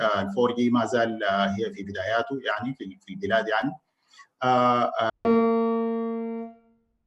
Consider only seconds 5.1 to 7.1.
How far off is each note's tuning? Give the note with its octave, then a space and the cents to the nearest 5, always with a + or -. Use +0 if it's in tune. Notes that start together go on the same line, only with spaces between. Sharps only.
A#3 -35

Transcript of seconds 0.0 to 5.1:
ال 4 جي ما زال هي في بداياته يعني في البلاد يعني